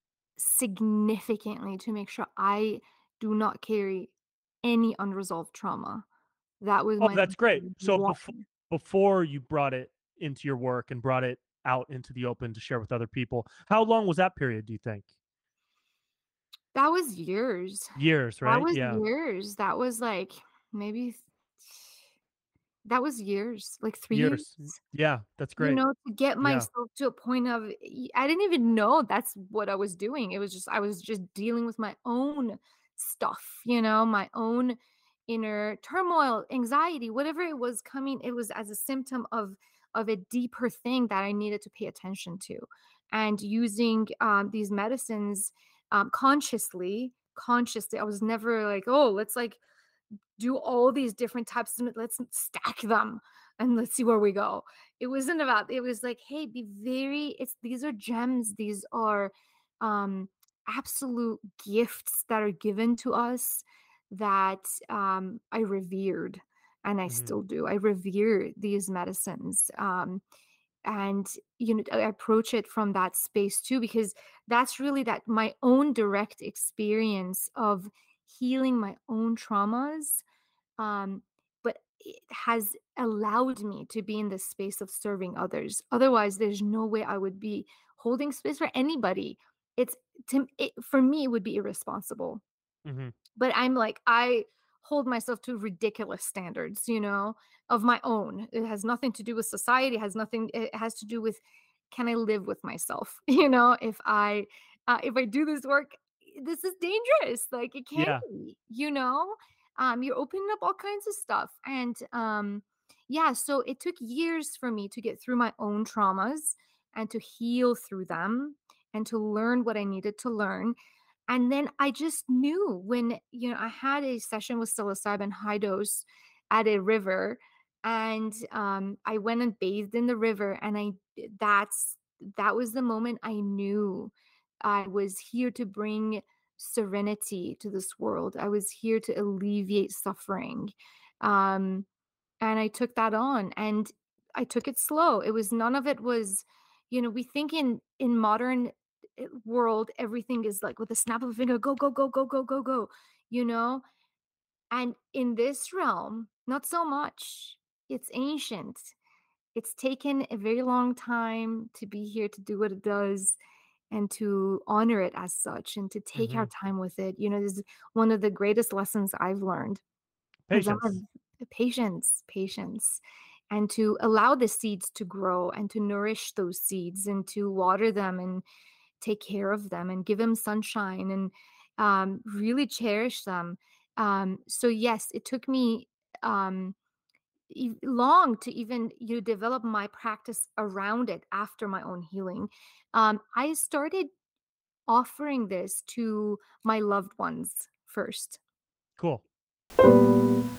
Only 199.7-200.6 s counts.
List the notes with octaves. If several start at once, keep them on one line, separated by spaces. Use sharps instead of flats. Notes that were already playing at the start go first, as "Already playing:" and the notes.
C5
A#2 G3 B3 B4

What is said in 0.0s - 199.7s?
significantly to make sure I do not carry any unresolved trauma. That was oh, that's great. So before, before you brought it into your work and brought it out into the open to share with other people, how long was that period? Do you think? That was years. Years, right? That was yeah. years. That was like maybe that was years, like three years. years. Yeah, that's great. You know, to get myself yeah. to a point of I didn't even know that's what I was doing. It was just I was just dealing with my own stuff, you know, my own inner turmoil, anxiety, whatever it was coming, it was as a symptom of of a deeper thing that I needed to pay attention to. And using um, these medicines um, consciously, consciously, I was never like, oh, let's like do all these different types of let's stack them and let's see where we go it wasn't about it was like hey be very it's these are gems these are um absolute gifts that are given to us that um i revered and i mm-hmm. still do i revere these medicines um and you know I approach it from that space too because that's really that my own direct experience of healing my own traumas um but it has allowed me to be in the space of serving others otherwise there's no way i would be holding space for anybody it's to it, for me it would be irresponsible mm-hmm. but i'm like i hold myself to ridiculous standards, you know, of my own. It has nothing to do with society, it has nothing it has to do with can I live with myself? You know, if I uh, if I do this work, this is dangerous. Like it can't Yeah. be, you know? Um you're opening up all kinds of stuff and um yeah, so it took years for me to get through my own traumas and to heal through them and to learn what I needed to learn and then I just knew when, you know, I had a session with psilocybin high dose at a river and um, I went and bathed in the river and I that's that was the moment I knew I was here to bring serenity to this world. I was here to alleviate suffering. Um, and I took that on and I took it slow. It was none of it was, you know, we think in in modern world everything is like with a snap of a finger go go go go go go go you know? And in this realm not so much. It's ancient. It's taken a very long time to be here to do what it does and to honor it as such and to take our mm-hmm. time with it. You know this is one of the greatest lessons i've learned. Patience. patience patience. And to allow the seeds to grow and to nourish those seeds and to water them and take care of them and give them sunshine and um, really cherish them. Um, so yes it took me um, e- long to even you know, develop my practice around it after my own healing. Um, i started offering this to my loved ones first. Cool.